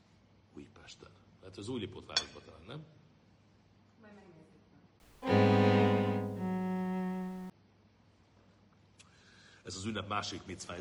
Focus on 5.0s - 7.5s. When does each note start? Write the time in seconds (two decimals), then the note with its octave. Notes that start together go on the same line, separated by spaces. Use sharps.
5.24 G#2 G3 G#3 B3 C4
6.37 F#3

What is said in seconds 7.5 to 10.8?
Ez az ünnep másik micvája.